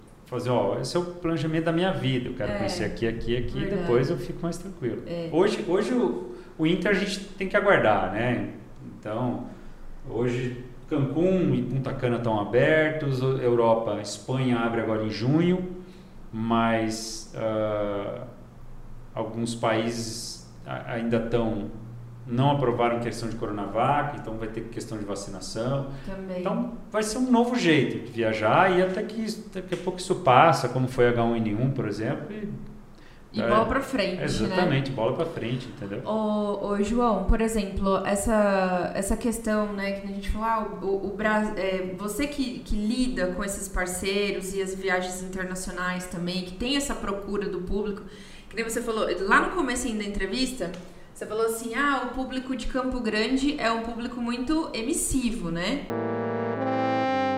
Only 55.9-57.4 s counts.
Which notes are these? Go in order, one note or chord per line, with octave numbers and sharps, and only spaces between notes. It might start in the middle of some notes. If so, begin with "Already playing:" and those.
Already playing: A2 E3 G3 A#3
C4
G2 D3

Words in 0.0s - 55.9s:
fazer, ó, esse é o planejamento da minha vida, eu quero É. conhecer aqui, aqui, aqui, Verdade. depois eu fico mais tranquilo. É. Hoje, hoje o, o Inter a gente tem que aguardar, né? Então, hoje Cancún e Punta Cana estão abertos, Europa, Espanha abre agora em junho, mas ah, alguns países ainda estão não aprovaram questão de Coronavac, então vai ter questão de vacinação. Também. Então vai ser um novo jeito de viajar e até que daqui a pouco isso passa, como foi H1N1, por exemplo, e e é, bola pra frente, né? exatamente, bola para frente, entendeu? Ô, ô, João, por exemplo, essa, essa questão, né, que a gente falou, ah, o, o Bra- é, você que, que lida com esses parceiros e as viagens internacionais também, que tem essa procura do público, que nem você falou, lá no começo da entrevista, você falou assim, ah, o público de Campo Grande é um público muito emissivo, né?